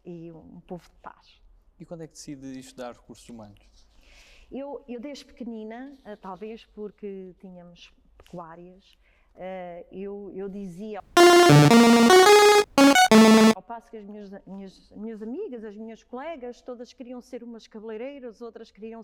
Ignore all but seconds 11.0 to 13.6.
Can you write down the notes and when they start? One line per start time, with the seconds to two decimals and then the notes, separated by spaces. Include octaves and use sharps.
11.17 F4
11.49 D3
11.70 A#3
12.10 F#4
12.26 G#4
12.78 C#4
12.95 F#5
13.12 A3